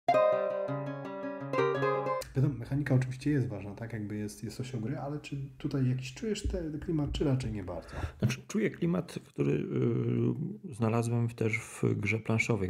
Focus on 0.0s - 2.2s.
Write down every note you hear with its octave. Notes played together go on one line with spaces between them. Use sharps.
F5
G3 C5 D#5
G3
G3
C#3
C#4
G3
C#4
C#3
C5
C#3 G4 A#4
C#3 C#5
G#4 C5
G3
C5